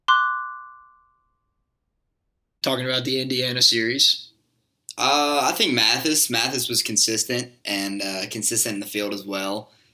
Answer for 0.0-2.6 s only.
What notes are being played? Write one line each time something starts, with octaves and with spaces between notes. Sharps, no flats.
C6 D6 F#6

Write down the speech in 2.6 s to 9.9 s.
Talking about the Indiana series. Uh, I think Mathis. Mathis was consistent and uh, consistent in the field as well.